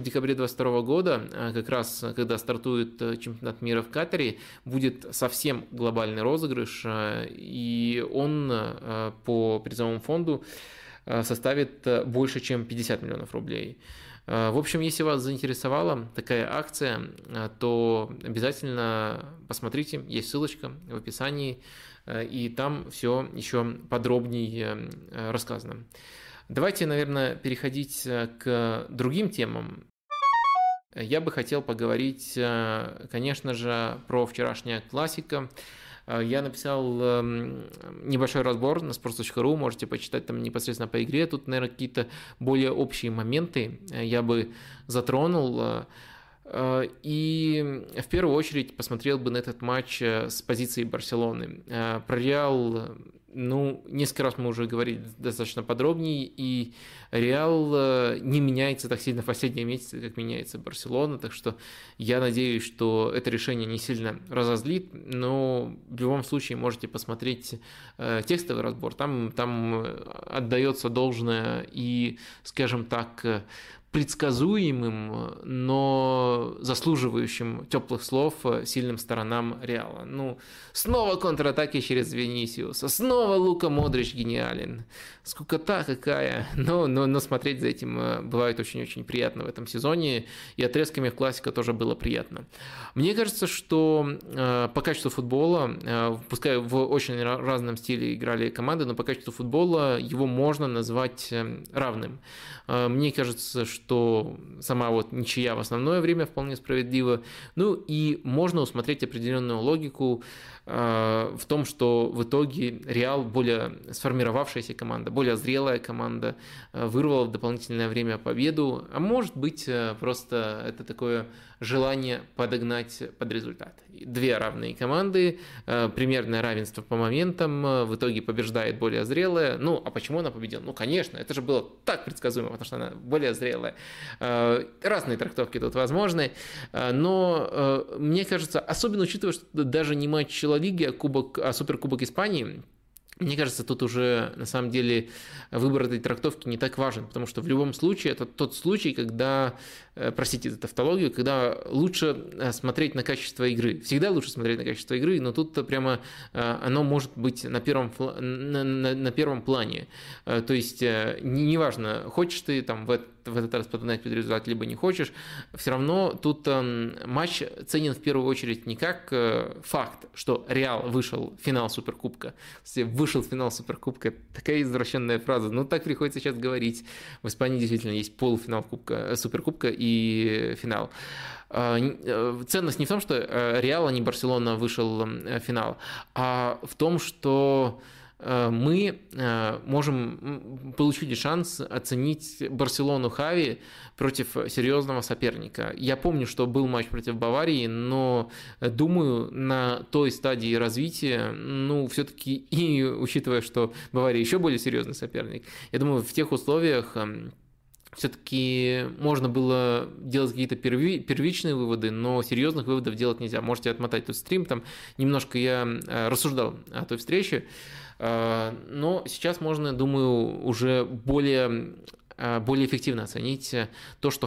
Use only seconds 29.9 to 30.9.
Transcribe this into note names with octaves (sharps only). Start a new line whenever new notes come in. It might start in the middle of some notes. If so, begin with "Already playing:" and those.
D6
C#6
A#5
C#6
F#5